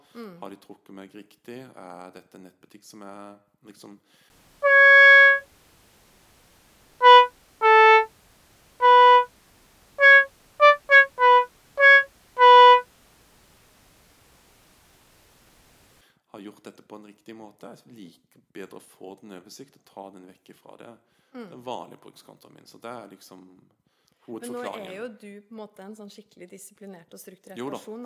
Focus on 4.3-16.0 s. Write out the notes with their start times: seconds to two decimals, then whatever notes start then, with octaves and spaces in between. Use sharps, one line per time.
4.65 C#5
7.03 B4
7.63 A4
8.83 B4
10.01 C#5
10.61 D5
10.91 C#5
11.20 B4
11.80 C#5
12.39 B4